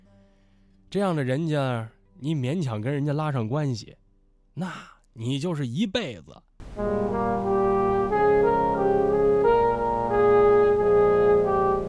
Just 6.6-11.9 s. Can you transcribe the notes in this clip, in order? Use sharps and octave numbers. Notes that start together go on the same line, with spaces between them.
A#2 G3 G#3
A#3
G4
C#3 F3 G#3 G#4
A#4
G4
G#4
A#2 G#3 A#4
A#4
G#4
A#2 F3 G#3 G#4
G4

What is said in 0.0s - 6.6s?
这样的人家，你勉强跟人家拉上关系，那你就是一辈子